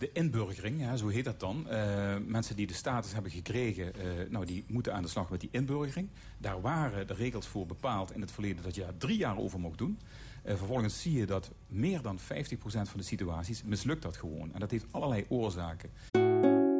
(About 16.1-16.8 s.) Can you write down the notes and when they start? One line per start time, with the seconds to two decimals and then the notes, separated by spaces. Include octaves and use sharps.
16.14 A2 F#4
16.43 C#4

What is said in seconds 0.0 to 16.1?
De inburgering, ja, zo heet dat dan. Eh, mensen die de status hebben gekregen, eh, nou, die moeten aan de slag met die inburgering. Daar waren de regels voor bepaald in het verleden dat je daar drie jaar over mocht doen. Vervolgens zie je dat meer dan 50% van de situaties mislukt dat gewoon. En dat heeft allerlei oorzaken.